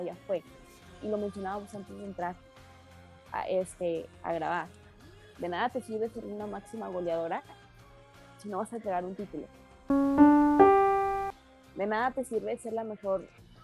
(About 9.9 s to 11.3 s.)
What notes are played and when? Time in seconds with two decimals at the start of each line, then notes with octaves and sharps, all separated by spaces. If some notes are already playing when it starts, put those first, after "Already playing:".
Already playing: C#4
10.18 D4
10.59 G4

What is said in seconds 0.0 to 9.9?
ya fue. Y lo mencionábamos antes de entrar a, este, a grabar. De nada te sirve ser una máxima goleadora si no vas a entregar un título.